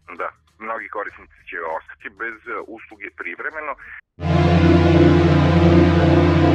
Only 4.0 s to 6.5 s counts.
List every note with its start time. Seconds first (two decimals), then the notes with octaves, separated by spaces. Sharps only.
4.17 F2 D3 E3 F3